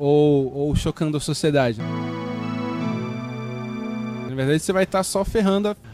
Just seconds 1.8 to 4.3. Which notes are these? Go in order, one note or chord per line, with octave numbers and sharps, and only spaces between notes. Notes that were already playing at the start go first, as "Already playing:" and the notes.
Already playing: A2 E3 B3 B5 C#6
B5
E6
B2 A3 D6